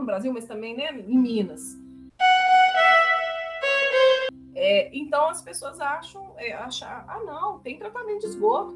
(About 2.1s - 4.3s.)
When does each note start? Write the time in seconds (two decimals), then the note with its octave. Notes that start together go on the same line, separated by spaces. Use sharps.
2.21 F#5
2.49 F#5
2.77 E5
3.63 C#5
3.92 C5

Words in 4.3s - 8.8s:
É, então as pessoas acham, é, achar, ah não, tem tratamento de esgoto